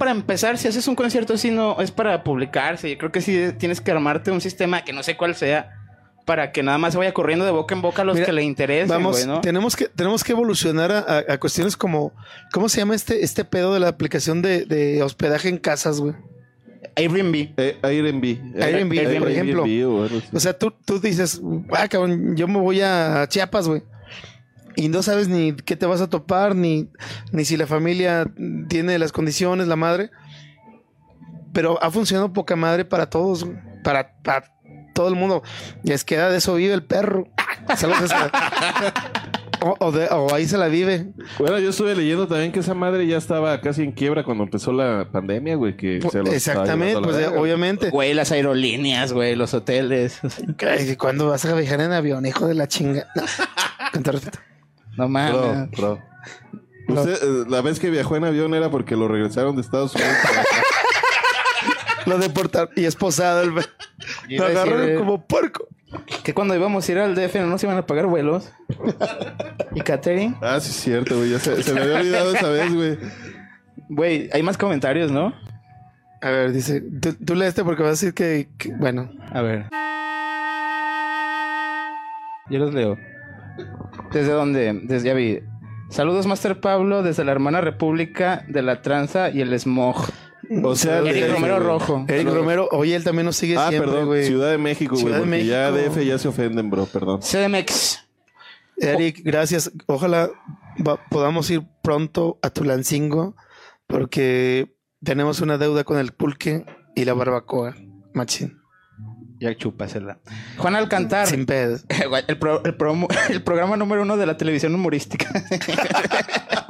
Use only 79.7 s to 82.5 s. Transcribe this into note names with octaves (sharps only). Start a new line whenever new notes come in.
D#4 A5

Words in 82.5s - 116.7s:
yo los leo. ¿Desde dónde? Desde ya vi. Saludos, Master Pablo, desde la hermana República de la Tranza y el Smog. O sea, Eric de- Romero Rojo. Eric Saludos. Romero, oye, él también nos sigue Ah, siempre, perdón. güey. Ciudad de México, güey. Ciudad de Porque ya México. DF ya se ofenden, bro. Perdón. CDMX. Eric, gracias. Ojalá va- podamos ir pronto a Tulancingo porque tenemos una deuda con el pulque y la barbacoa. Machín. Ya chúpasela. Juan Alcantar. Sin pedo. El, pro- el promo- el programa número uno de la televisión humorística.